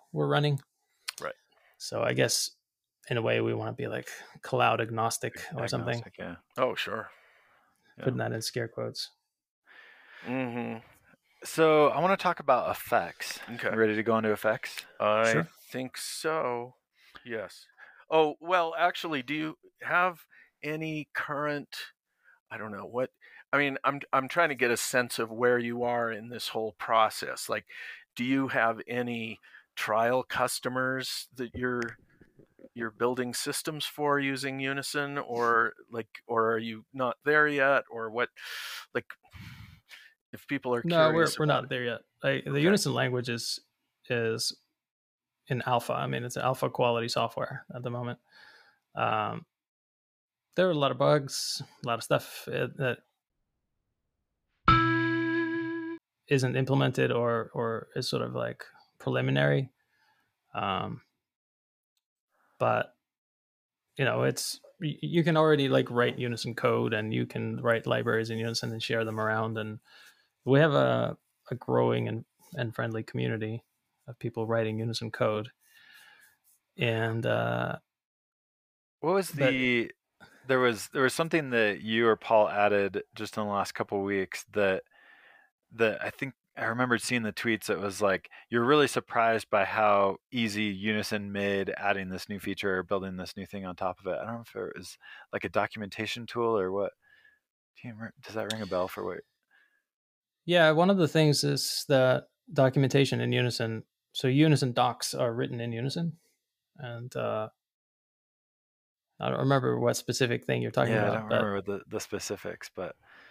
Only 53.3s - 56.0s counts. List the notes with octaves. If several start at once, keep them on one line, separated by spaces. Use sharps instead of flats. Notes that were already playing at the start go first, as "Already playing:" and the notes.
B2 E4 E6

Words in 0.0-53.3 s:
we're running. Right. So I guess in a way we want to be like cloud agnostic or something. Agnostic, Yeah. Oh, sure. Yeah. Putting that in scare quotes. hmm So I want to talk about effects. Okay. Ready to go into effects? I Sure. think so. Yes. Oh, well, actually, do you have any current I don't know what I mean, I'm I'm trying to get a sense of where you are in this whole process. Like do you have any trial customers that you're you're building systems for using Unison or like or are you not there yet or what like if people are No, we're curious we're not there yet. Like, the Okay. Unison language is is in alpha. I mean, it's alpha quality software at the moment. Um, there are a lot of bugs, a lot of stuff uh, that